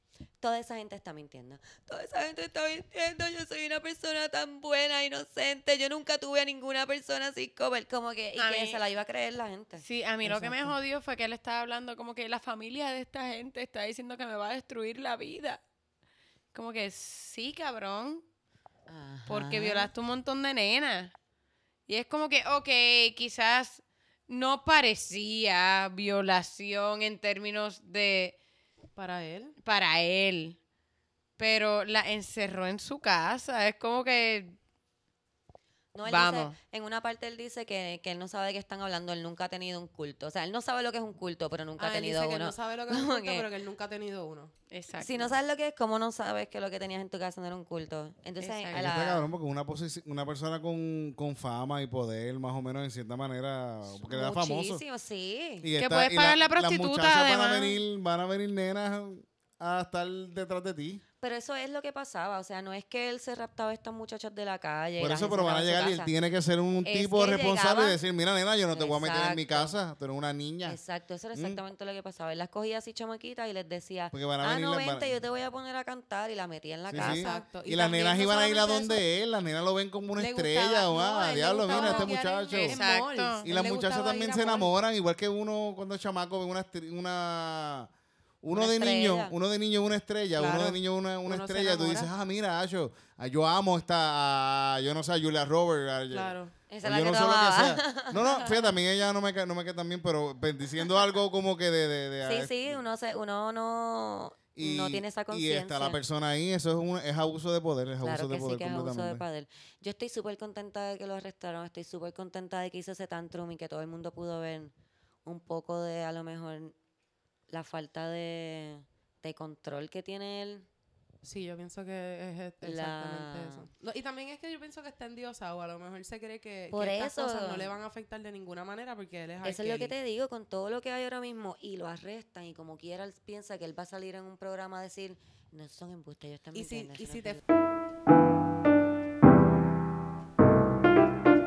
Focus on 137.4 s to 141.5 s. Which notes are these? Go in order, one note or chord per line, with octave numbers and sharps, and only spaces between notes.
E4
G2 E3 B3
D4
E2 C3 G3 B3
C2 B2 A3
F4
E4 G4
D4 F4